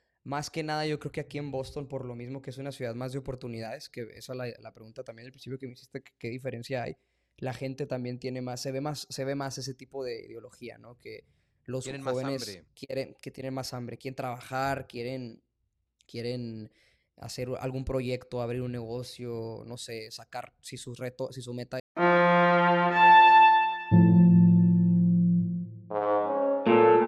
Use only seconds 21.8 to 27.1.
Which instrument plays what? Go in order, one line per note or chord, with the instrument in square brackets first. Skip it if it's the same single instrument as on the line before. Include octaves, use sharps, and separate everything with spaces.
[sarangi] F3
A5
[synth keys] A2 F3
[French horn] G#2
C#4
[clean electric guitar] A#2 [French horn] A4